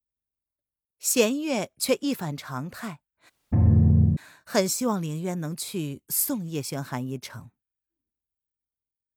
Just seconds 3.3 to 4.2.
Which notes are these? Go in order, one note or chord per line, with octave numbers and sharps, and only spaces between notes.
F2 A2 D3 F3